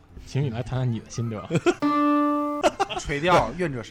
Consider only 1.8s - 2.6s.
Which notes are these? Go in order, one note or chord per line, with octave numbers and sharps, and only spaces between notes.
D4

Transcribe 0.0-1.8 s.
请你来谈谈你的心得。